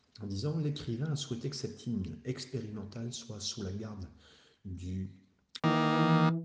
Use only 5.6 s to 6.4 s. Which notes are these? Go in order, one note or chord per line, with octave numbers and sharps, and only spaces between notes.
D#3 E3 A#3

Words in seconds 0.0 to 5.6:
en disant L'écrivain a souhaité que cet hymne expérimental soit sous la garde du